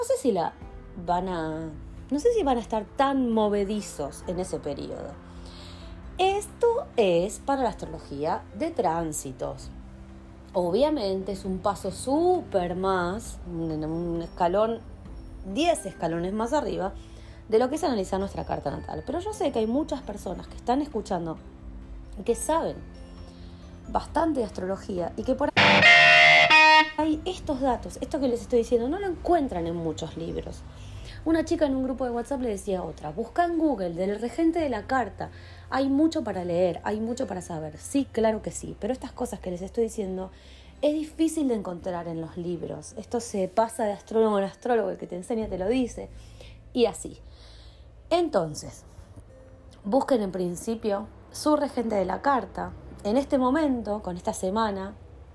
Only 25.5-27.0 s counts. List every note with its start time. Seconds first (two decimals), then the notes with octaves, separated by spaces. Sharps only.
25.57 D2 G2
25.83 D#5 F5
26.51 D#4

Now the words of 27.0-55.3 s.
ahí estos datos, esto que les estoy diciendo, no lo encuentran en muchos libros. Una chica en un grupo de WhatsApp le decía a otra, busca en Google del regente de la carta, hay mucho para leer, hay mucho para saber. Sí, claro que sí, pero estas cosas que les estoy diciendo es difícil de encontrar en los libros. Esto se pasa de astrólogo en astrólogo, el que te enseña te lo dice, y así. Entonces, busquen en principio su regente de la carta. En este momento, con esta semana,